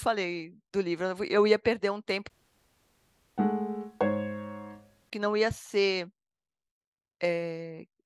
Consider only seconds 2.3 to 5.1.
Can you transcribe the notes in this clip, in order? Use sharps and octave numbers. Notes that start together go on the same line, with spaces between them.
G#3 A3 F#5
G#2 C5 C#5 G#6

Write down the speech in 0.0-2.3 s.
falei do livro, eu ia perder um tempo